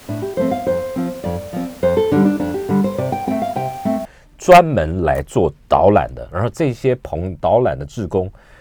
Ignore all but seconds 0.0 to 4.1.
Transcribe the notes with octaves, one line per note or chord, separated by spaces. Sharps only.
A2 D4
G4
F3 A3 C4 C5
F5
F2 C5
F3 C4
F2 D5
F3 C4
F2 C5
A4
D3 G3 D4
D4
F2 D4
G4
D3 G3
C5
C3 D5
G5
A3 C4 G5
F5
C3 G5
A3 C4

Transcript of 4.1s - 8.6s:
专门来做导览的。然后这些朋导览的志工